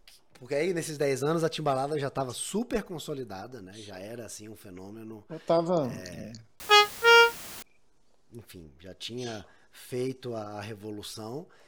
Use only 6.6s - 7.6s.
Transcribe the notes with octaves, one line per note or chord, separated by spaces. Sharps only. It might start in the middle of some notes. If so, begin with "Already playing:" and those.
G#4
A#4